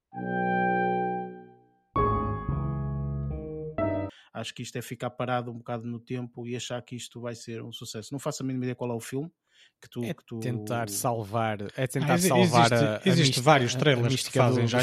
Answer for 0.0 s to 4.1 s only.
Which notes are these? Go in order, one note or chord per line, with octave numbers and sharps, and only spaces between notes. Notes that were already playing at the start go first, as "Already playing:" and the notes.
B1 G5
G#1 D2 A2 G#4 C#6
C#2 E3
D#3
G2 D#4 E5